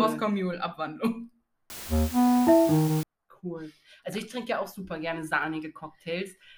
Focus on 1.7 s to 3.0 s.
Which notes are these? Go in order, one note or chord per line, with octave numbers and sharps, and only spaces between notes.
D#2
B3
E4 E5
D#3 D#4
D#3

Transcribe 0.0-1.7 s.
Moskau Mule Abwandlung.